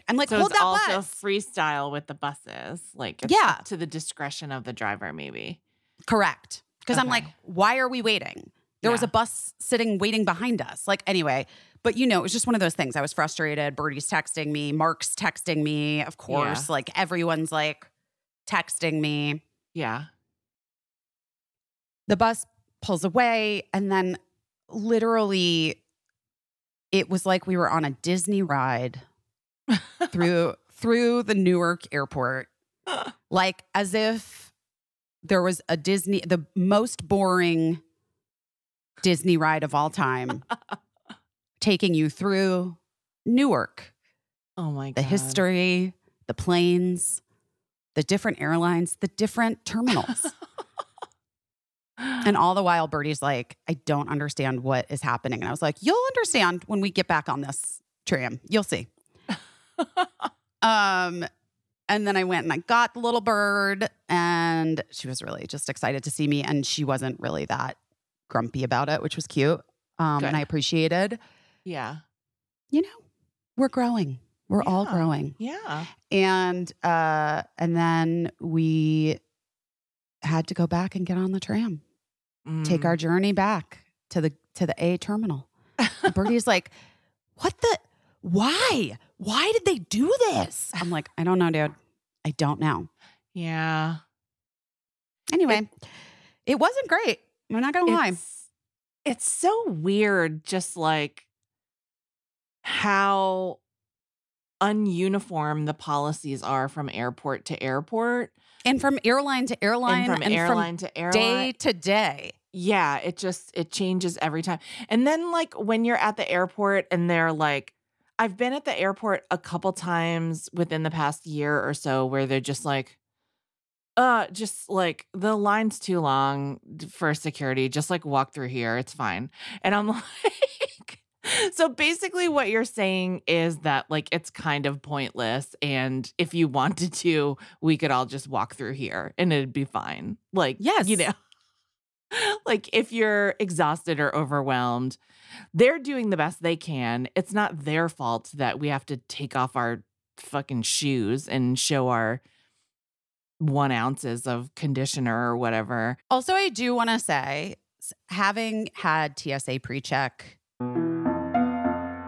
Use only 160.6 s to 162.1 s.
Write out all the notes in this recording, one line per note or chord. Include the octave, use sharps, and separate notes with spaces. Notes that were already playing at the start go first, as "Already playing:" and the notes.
Already playing: B2
E3
F2
B3 F5
F2